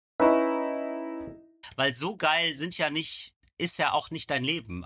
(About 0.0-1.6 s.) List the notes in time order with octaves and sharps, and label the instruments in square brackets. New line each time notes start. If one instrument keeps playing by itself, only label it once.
[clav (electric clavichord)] C#4 B4 E5 [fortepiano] D#4 E4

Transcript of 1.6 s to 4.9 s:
weil so geil sind ja nicht, ist ja auch nicht dein Leben.